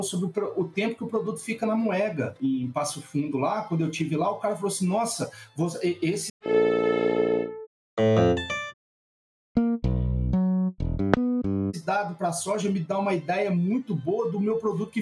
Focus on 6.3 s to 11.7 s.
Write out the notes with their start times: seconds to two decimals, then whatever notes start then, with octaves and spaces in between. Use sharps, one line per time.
6.46 A#1 A4
7.98 A2
8.17 F2
8.37 A5
8.50 D5
9.57 A#3
9.84 B1
10.33 F#3
10.80 E1
10.99 G2
11.17 B3
11.44 G2